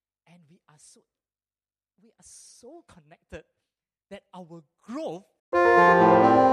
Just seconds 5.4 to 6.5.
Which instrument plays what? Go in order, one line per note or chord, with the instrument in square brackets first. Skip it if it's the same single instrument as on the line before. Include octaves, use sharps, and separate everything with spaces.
[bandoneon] F4 [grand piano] C5
[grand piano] A#4
[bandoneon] F3 [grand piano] A4
[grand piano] G4
[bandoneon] A2
[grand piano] C5
[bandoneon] C4 [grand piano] D5
[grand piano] D5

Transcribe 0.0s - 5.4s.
and we are so we are so connected that our growth,